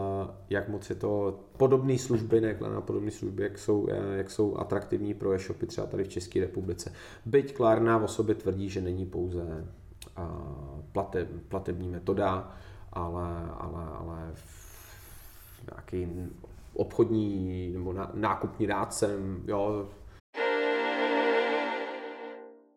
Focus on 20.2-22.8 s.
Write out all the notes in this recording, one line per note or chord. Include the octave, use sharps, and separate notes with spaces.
A#3 D4 E4 G4 A#4 C5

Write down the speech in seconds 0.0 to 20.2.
jak moc je to podobné služby, ne na podobné služby, jak jsou, jak jsou atraktivní pro e-shopy třeba tady v České republice. Byť Klárna v sobě tvrdí, že není pouze plate, platební metoda, ale, ale, ale nějaký obchodní nebo nákupní rádcem, jo,